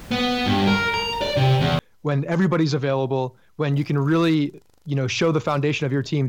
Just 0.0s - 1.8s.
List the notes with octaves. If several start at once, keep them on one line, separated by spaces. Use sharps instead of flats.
B3
G2
A#4
A#5
D5
C3
E2